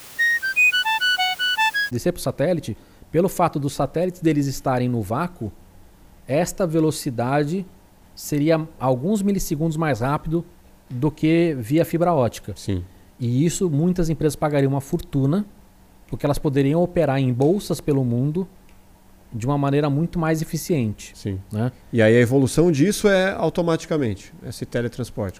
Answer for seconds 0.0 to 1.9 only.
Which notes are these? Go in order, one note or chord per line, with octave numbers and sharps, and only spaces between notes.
A#6
G6
D#7
F#6
A5
F#6
F#5
F#6
A5
G#6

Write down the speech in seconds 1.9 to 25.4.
descer para o satélite, pelo fato dos satélites deles estarem no vácuo, esta velocidade seria alguns milissegundos mais rápido do que via fibra ótica. Sim. E isso muitas empresas pagariam uma fortuna, porque elas poderiam operar em bolsas pelo mundo de uma maneira muito mais eficiente. Sim. Né? E aí a evolução disso é automaticamente. Esse teletransporte